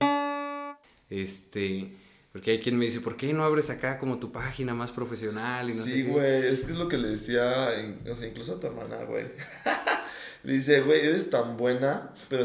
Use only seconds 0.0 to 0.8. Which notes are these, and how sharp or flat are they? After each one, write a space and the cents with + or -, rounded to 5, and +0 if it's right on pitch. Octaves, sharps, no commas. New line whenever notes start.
D4 -40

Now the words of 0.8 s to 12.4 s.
Este, porque hay quien me dice, ¿por qué no abres acá como tu página más profesional? Y no sí, qué?" güey, es que es lo que le decía, en- o sea, incluso a tu hermana, güey. le dice, güey, eres tan buena, pero